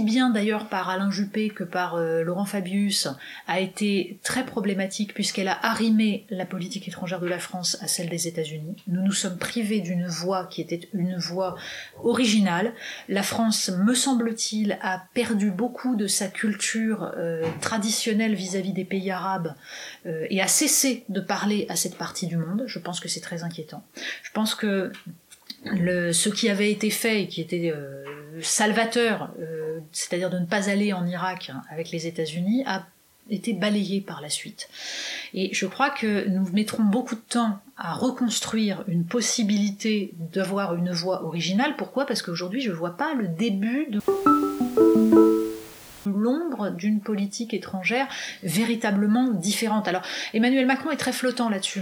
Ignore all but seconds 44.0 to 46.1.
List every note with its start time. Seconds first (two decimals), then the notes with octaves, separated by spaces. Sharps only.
44.08 G4
44.26 D4 E6
44.43 G4
44.60 B3
44.77 E4 A4
44.95 A3
45.12 E4 A4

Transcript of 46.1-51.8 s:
l'ombre d'une politique étrangère véritablement différente. Alors, Emmanuel Macron est très flottant là-dessus,